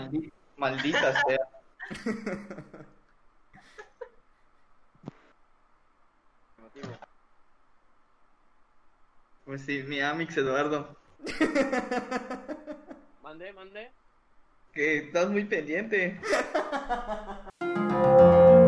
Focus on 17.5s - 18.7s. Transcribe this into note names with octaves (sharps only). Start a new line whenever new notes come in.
F4
G#3
C2
C3
F2
F4
A#3